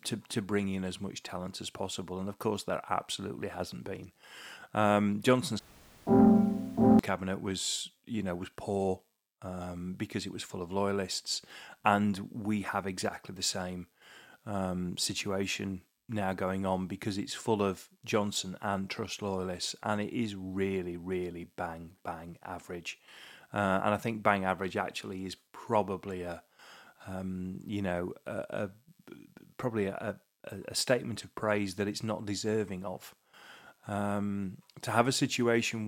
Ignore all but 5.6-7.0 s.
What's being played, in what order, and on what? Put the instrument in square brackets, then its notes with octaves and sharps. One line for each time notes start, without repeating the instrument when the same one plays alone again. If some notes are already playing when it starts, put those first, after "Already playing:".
[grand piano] A2 G3 C4
A2 G3 C4